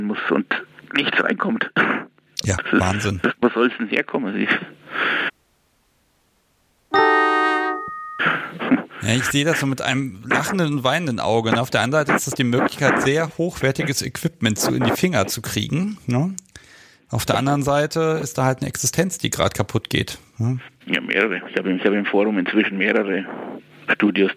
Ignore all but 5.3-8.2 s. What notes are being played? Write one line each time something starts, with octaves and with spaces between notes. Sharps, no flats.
D#4 F#4 G4 A4 D#6 A#6